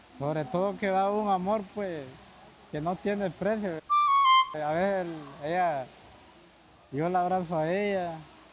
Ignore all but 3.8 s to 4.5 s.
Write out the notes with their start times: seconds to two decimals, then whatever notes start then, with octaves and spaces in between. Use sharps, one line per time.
3.90 D6
4.08 C#6
4.25 C6